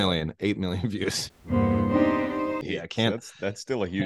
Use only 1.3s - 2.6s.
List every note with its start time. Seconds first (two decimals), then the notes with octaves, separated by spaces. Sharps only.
1.49 E2 G2 C3 A#3 B3 C5
1.90 B3 C4 D4 D#4 G4 C5
2.29 D#4 C5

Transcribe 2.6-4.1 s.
Yeah, I can't That's that's still a huge.